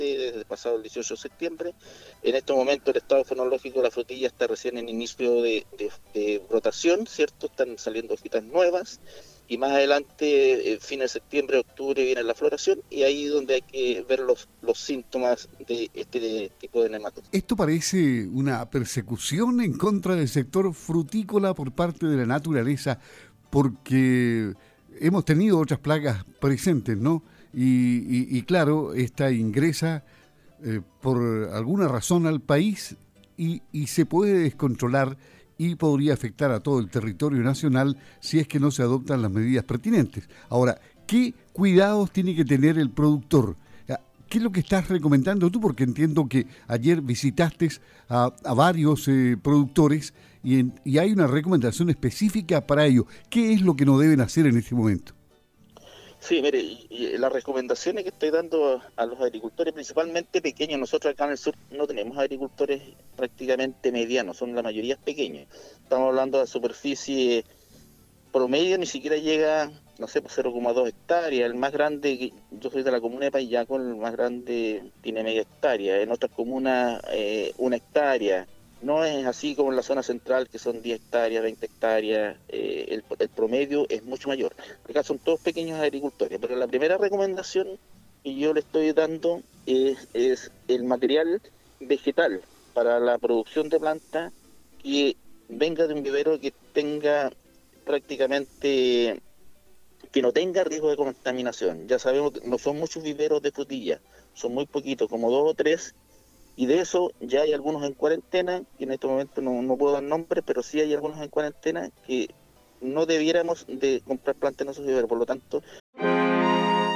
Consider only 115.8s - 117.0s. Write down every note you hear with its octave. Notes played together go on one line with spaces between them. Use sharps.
F3 G#3 C4 G5
A#5